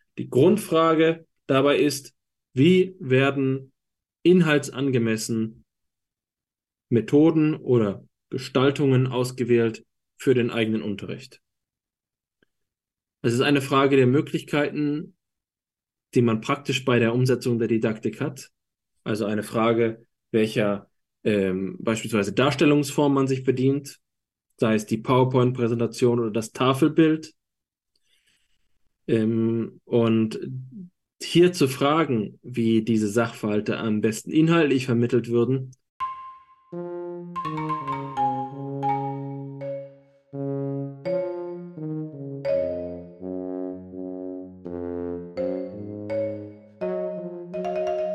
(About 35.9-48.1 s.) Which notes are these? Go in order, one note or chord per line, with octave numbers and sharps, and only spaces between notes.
C6
F3
C6
D#3 C#6
A#5
C6
C#3
C6
A#5
C3 G#5
C#3
G#5
A#5
C#5
C#3
F3 C#5
D#3
C#3
C#5
F2 D#5
F#2
F#2
F2
F#2 C5
G#2
C#5
F#3 D#5
F3
F#3 D#5
F5
D#5
F5
D#5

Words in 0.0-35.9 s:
Die Grundfrage dabei ist, wie werden inhaltsangemessen Methoden oder Gestaltungen ausgewählt für den eigenen Unterricht. Es ist eine Frage der Möglichkeiten, die man praktisch bei der Umsetzung der Didaktik hat. Also eine Frage, welcher ähm, beispielsweise Darstellungsform man sich bedient, sei es die PowerPoint-Präsentation oder das Tafelbild. Ähm, und hier zu fragen, wie diese Sachverhalte am besten inhaltlich vermittelt würden,